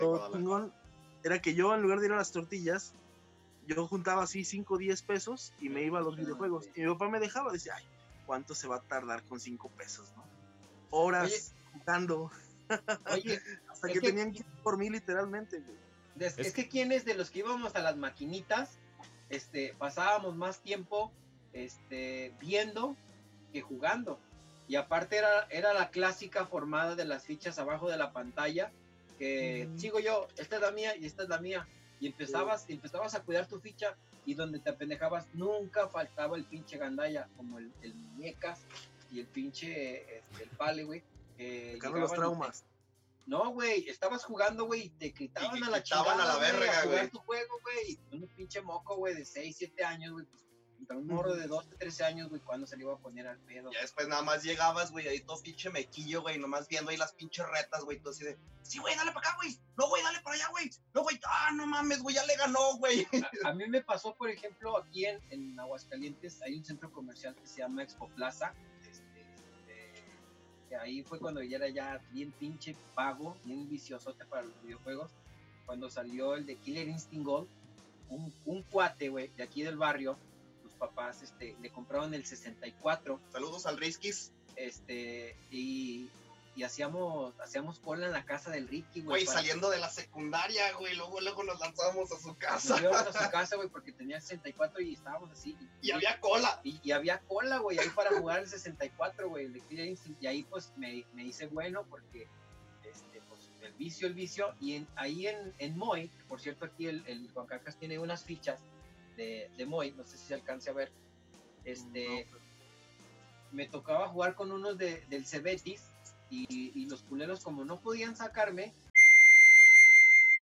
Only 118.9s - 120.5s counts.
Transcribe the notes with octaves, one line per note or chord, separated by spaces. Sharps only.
C7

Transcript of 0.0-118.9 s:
chingón era que yo en lugar de ir a las tortillas, yo juntaba así 5 o 10 pesos y me iba a los videojuegos. Y mi papá me dejaba, decía, ay, ¿cuánto se va a tardar con 5 pesos, no? Horas jugando, Oye, hasta que, que- tenían que ir por mí literalmente, güey. Es- es que quienes de los que íbamos a las maquinitas, este, pasábamos más tiempo este, viendo que jugando. Y aparte era, era la clásica formada de las fichas abajo de la pantalla, que sigo yo, esta es la mía y esta es la mía. Y empezabas, empezabas a cuidar tu ficha y donde te apendejabas nunca faltaba el pinche gandalla, como el, el muñecas y el pinche este, el pale, güey. Sacaron los te- traumas. no, güey, estabas jugando, güey, y te gritaban Y a la chingada, a la verga, güey. tu juego, güey. Un pinche moco, güey, de 6, 7 años, güey, pues, un morro de 12, 13 años, güey, cuando se le iba a poner al pedo. Ya después nada más llegabas, güey, ahí todo pinche mequillo, güey, nomás viendo ahí las pinches retas, güey, todo así de, sí, güey, dale para acá, güey, no, güey, dale para allá, güey, no, güey, ah, no mames, güey, ya le ganó, güey. A, a mí me pasó, por ejemplo, aquí en, en Aguascalientes hay un centro comercial que se llama Expo Plaza. Este, este, que ahí fue cuando ya era ya bien pinche pago, bien viciosote para los videojuegos. Cuando salió el de Killer Instinct Gold, un, un cuate, güey, de aquí del barrio, papás este, le compraron el 64 Saludos al Riskis. este, y y hacíamos, hacíamos cola en la casa del Ricky, güey. Saliendo de la secundaria, güey, luego, luego nos lanzábamos a su Nos casa. íbamos a su casa, güey, porque tenía 64 y estábamos así. Y había cola. Y, y había cola, güey, ahí para jugar el 64, güey. el Y ahí, pues, me, me hice bueno porque, este, pues, el vicio, el vicio. Y en, ahí en, en Moy, por cierto, aquí el, el Juan Cacas tiene unas fichas de, de Moy, no sé si se alcance a ver. Este, me tocaba jugar con unos de, del Cebetis y, y los culeros, como no podían sacarme,